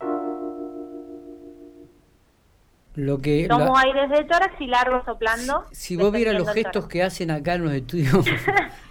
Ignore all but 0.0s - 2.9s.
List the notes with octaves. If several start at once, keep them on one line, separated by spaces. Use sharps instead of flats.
D4 F4 F#4 A#4 E5